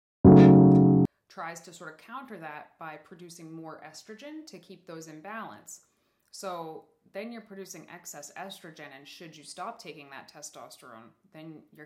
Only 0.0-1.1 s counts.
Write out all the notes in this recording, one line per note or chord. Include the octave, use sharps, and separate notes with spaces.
C#3 F#3 A3 D#4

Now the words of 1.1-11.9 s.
tries to sort of counter that by producing more estrogen to keep those in balance. So then you're producing excess estrogen, and should you stop taking that testosterone, then you're